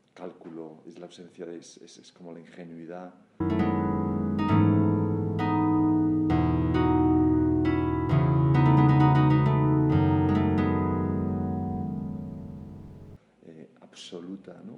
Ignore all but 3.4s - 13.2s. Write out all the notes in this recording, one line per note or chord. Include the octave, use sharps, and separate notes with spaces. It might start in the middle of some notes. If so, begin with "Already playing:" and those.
Already playing: F#2 D#3 C#4 E4
A3
G#3 B3
D#4
G#2 E3 A3 C#4
B3 D#4
E2 B2
D#4 F#4
C#4 E4
E2 C#3 E3
B3 D#4
A3
G#3 B3
B3 D#4
D#4 F#4
D#4 F#4
B3 D#4
A3
F#2 D#3
G#3
A3
G#3 B3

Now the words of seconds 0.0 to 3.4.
cálculo, es la ausencia de, es, como la ingenuidad